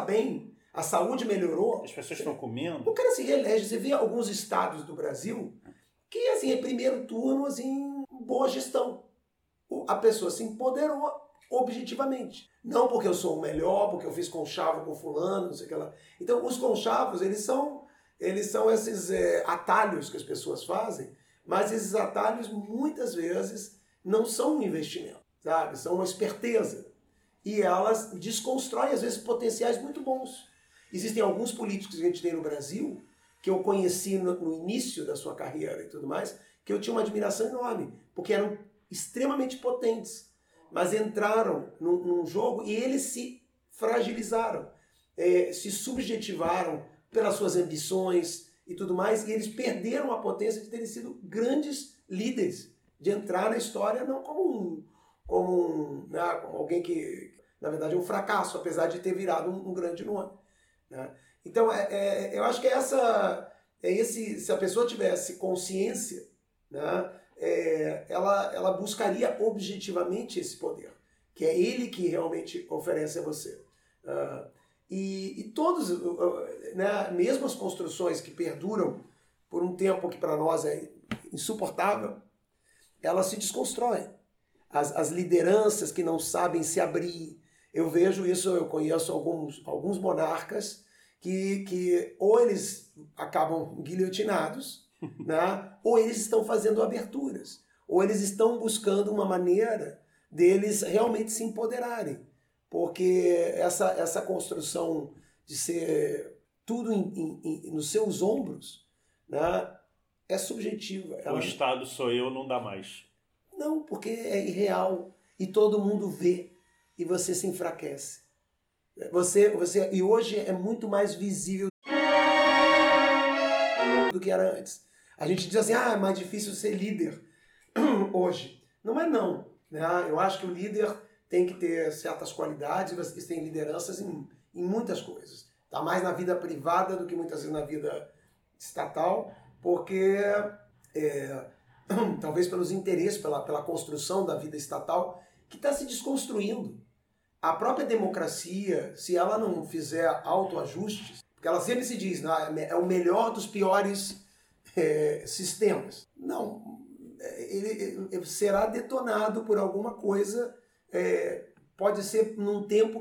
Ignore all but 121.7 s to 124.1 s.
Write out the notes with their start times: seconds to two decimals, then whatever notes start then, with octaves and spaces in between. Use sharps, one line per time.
121.87 C#4 D#4 D5 G5 A#5 C#6
122.44 C#4
123.34 E5 F5 G#5 F6
123.77 B3 F#4 G4 A#4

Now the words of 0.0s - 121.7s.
bem, a saúde melhorou. As pessoas estão comendo. O cara se reelege. Você vê alguns estados do Brasil que, assim, é primeiro turno, assim, boa gestão. A pessoa se empoderou objetivamente. Não porque eu sou o melhor, porque eu fiz conchavo com fulano, não sei o que lá. Então, os conchavos, eles são, eles são esses é, atalhos que as pessoas fazem, mas esses atalhos, muitas vezes, não são um investimento, sabe? São uma esperteza. E elas desconstroem, às vezes, potenciais muito bons. Existem alguns políticos que a gente tem no Brasil, que eu conheci no, no início da sua carreira e tudo mais, que eu tinha uma admiração enorme, porque eram extremamente potentes mas entraram num, num jogo e eles se fragilizaram, é, se subjetivaram pelas suas ambições e tudo mais, e eles perderam a potência de terem sido grandes líderes, de entrar na história não como um, como, né, como alguém que, na verdade, é um fracasso, apesar de ter virado um, um grande nome. Né? Então, é, é, eu acho que essa, é esse, se a pessoa tivesse consciência, né, é, ela, ela buscaria objetivamente esse poder, que é ele que realmente oferece a você. Uh, e, e, todos, né, mesmo as construções que perduram por um tempo que para nós é insuportável, elas se desconstroem. As, as lideranças que não sabem se abrir. Eu vejo isso, eu conheço alguns, alguns monarcas que, que ou eles acabam guilhotinados, né? ou eles estão fazendo aberturas, ou eles estão buscando uma maneira deles realmente se empoderarem. Porque essa, essa construção de ser tudo em, em, em, nos seus ombros né, é subjetiva. O Estado sou eu, não dá mais. Não, porque é irreal e todo mundo vê e você se enfraquece. Você, você, e hoje é muito mais visível